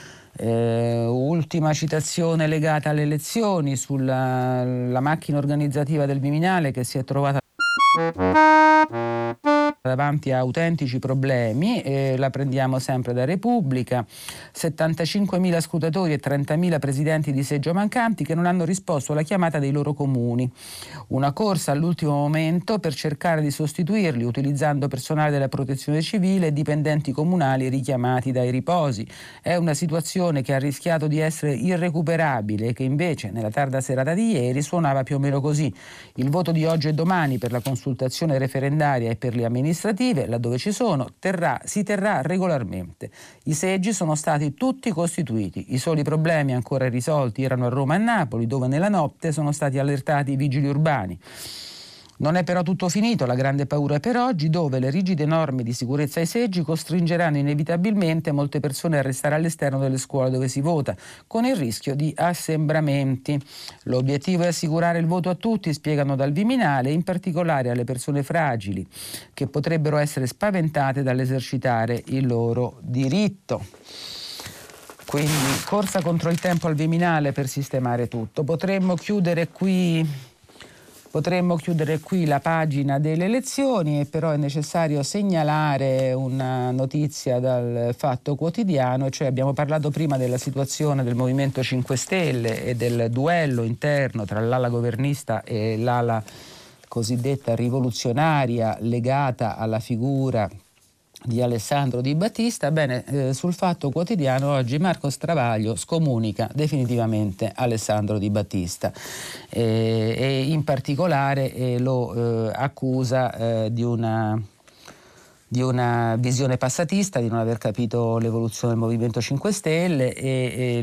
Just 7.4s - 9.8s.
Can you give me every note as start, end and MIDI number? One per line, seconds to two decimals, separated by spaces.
7.60 7.76 89
7.79 7.95 85
7.95 8.09 52
8.16 8.32 42
8.34 8.83 63
8.91 9.31 46
9.45 9.69 62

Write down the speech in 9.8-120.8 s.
davanti a autentici problemi, eh, la prendiamo sempre da Repubblica, 75.000 scrutatori e 30.000 presidenti di seggio mancanti che non hanno risposto alla chiamata dei loro comuni. Una corsa all'ultimo momento per cercare di sostituirli utilizzando personale della protezione civile e dipendenti comunali richiamati dai riposi. È una situazione che ha rischiato di essere irrecuperabile che invece nella tarda serata di ieri suonava più o meno così. Il voto di oggi e domani per la consultazione referendaria e per le amministrative, laddove ci sono, terrà, si terrà regolarmente. I seggi sono stati tutti costituiti. I soli problemi ancora irrisolti erano a Roma e Napoli, dove nella notte sono stati allertati i vigili urbani. Non è però tutto finito, la grande paura è per oggi, dove le rigide norme di sicurezza ai seggi costringeranno inevitabilmente molte persone a restare all'esterno delle scuole dove si vota, con il rischio di assembramenti. L'obiettivo è assicurare il voto a tutti, spiegano dal Viminale, in particolare alle persone fragili, che potrebbero essere spaventate dall'esercitare il loro diritto. Quindi corsa contro il tempo al Viminale per sistemare tutto. Potremmo chiudere qui Potremmo chiudere qui la pagina delle elezioni, però è necessario segnalare una notizia dal Fatto Quotidiano, cioè abbiamo parlato prima della situazione del Movimento 5 Stelle e del duello interno tra l'ala governista e l'ala cosiddetta rivoluzionaria legata alla figura di Alessandro Di Battista. Bene, eh, sul fatto quotidiano oggi Marco Stravaglio scomunica definitivamente Alessandro Di Battista eh, e in particolare eh, lo eh, accusa eh, di una di una visione passatista, di non aver capito l'evoluzione del Movimento 5 Stelle e, e